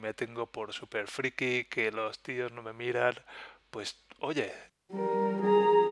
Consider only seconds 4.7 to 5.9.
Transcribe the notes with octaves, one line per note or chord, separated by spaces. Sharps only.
G3 A#4
G#4 A#5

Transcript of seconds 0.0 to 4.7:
me tengo por super friki, que los tíos no me miran, pues Oye,